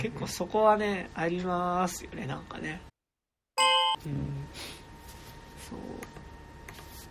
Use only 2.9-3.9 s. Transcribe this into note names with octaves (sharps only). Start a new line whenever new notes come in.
C5 A5 C6 F#7 G7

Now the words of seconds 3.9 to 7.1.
うん。そう。っ